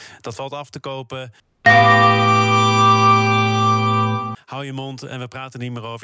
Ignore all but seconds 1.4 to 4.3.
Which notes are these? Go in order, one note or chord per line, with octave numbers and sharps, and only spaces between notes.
A2 B3 G4 F5 D6 A#6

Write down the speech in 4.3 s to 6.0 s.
Hou je mond en we praten niet meer over.